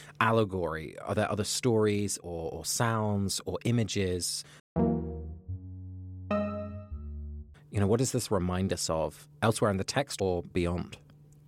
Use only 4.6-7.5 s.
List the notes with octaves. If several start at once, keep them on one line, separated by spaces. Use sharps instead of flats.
D#2 E3 F#3 A#3
F#2
G#3 D#5 E6
D2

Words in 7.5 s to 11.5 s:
You know, what does this remind us of elsewhere in the text or beyond?